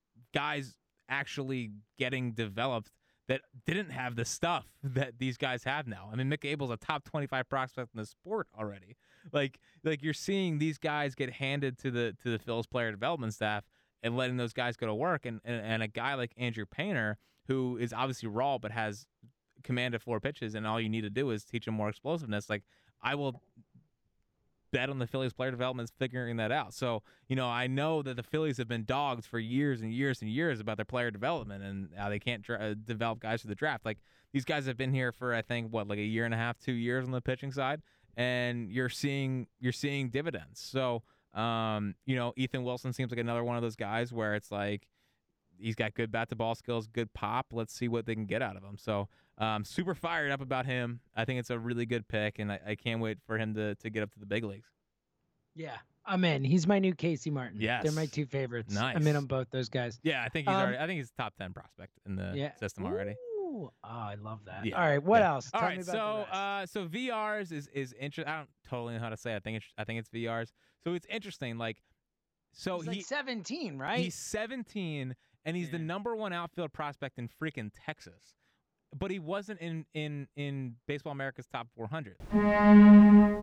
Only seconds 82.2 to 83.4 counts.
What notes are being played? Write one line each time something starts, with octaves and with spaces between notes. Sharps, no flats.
G#3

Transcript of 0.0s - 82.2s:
guys actually getting developed that didn't have the stuff that these guys have now. I mean, Mick Abel's a top 25 prospect in the sport already. Like, like you're seeing these guys get handed to the to the Phil's player development staff and letting those guys go to work. And, and and a guy like Andrew Painter, who is obviously raw but has command of four pitches, and all you need to do is teach him more explosiveness. Like, I will bet on the Phillies player development is figuring that out. So, you know, I know that the Phillies have been dogs for years and years and years about their player development and how they can't uh, develop guys for the draft. Like these guys have been here for I think what like a year and a half, 2 years on the pitching side and you're seeing you're seeing dividends. So, um, you know, Ethan Wilson seems like another one of those guys where it's like he's got good bat to ball skills, good pop. Let's see what they can get out of him. So, um, super fired up about him. I think it's a really good pick, and I, I can't wait for him to to get up to the big leagues. Yeah, I'm in. He's my new Casey Martin. Yes. they're my two favorites. Nice. I'm in on both those guys. Yeah, I think he's Um, already. I think he's top ten prospect in the Yeah. system already. Ooh, oh, I love that. Yeah. All right, what Yeah. else? All Tell right, me about so uh, so Viars is is interesting. I don't totally know how to say. It. I think it's I think it's Viars. So it's interesting. Like, so He's like 17, right? he's 17 and he's the number one outfield prospect in freaking Texas. But he wasn't in in in Baseball America's top 400.